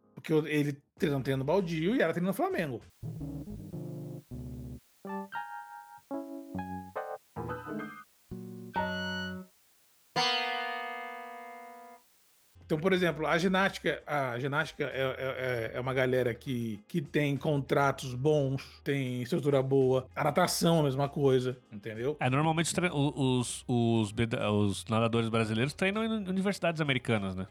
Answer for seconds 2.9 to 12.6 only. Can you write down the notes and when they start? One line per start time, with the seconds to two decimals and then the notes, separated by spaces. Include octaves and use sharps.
3.03 A#2 D#3 E3
3.20 C2 D3 D#3 C#4
3.47 G#1 G#3
3.58 G2 D#3
3.73 B2 D3 F3
4.31 C#2 B2
5.05 G3 D5 A5
5.32 G#5 A#5 F6 G6
6.11 C#4 E4
6.55 F#2 G#5
6.96 A4 C5 D5 D#5 F#5 G5
7.36 E2 A#2 G#5 B5
7.48 B4 A5 D#6 E6 F#6 G6
7.65 D3 D#3 G#3 A3
7.79 D6 D#6 F#6 G6 C7
8.31 A#2 F#3
8.76 F#2 F#3 D#5 A5 A#5 F#6
10.16 A#3 B3